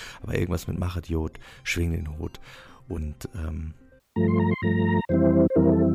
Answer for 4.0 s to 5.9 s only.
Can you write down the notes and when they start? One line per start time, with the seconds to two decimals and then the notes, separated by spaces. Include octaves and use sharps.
4.16 G2 F3 A3 A#5
4.28 C6
4.39 A#5
4.51 C6
4.62 G2 F3 A3 A#5
5.09 F2 E3 G3 C4 E4 C5
5.50 C5
5.56 F2 E3 G3 C4 E4 A#4
5.72 A4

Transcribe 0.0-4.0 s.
Aber irgendwas mit Machet Jod, schwing den Hut. Und ähm,